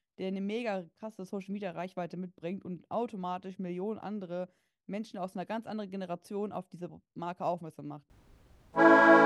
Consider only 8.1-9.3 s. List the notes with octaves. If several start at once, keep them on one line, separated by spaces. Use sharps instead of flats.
E3 A3 C#4 E4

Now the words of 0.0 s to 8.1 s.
der eine mega krasse Social-Media-Reichweite mitbringt und automatisch Millionen andere Menschen aus einer ganz anderen Generation auf diese Marke aufmerksam macht.